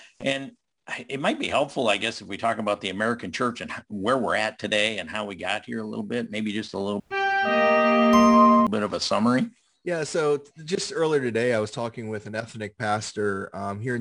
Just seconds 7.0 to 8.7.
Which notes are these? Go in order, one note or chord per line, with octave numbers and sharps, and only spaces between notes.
G4 G5
A#3 D#5
C6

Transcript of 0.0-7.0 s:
and it might be helpful, I guess, if we talk about the American church and where we're at today and how we got here a little bit, maybe just a little